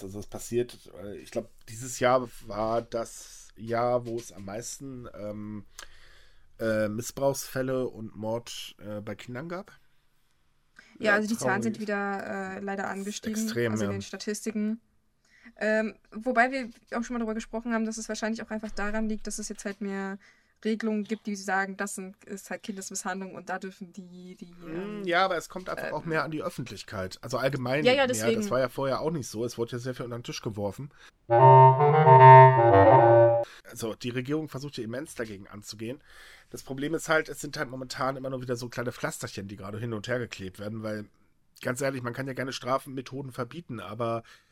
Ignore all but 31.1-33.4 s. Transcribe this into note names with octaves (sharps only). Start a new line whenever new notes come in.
A#2
C3
D3
D#3
C3
C3
A#2
G2
A2
C3
A#2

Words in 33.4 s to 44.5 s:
Also die Regierung versucht ja immens dagegen anzugehen. Das Problem ist halt, es sind halt momentan immer nur wieder so kleine Pflasterchen, die gerade hin und her geklebt werden, weil ganz ehrlich, man kann ja gerne Strafenmethoden verbieten, aber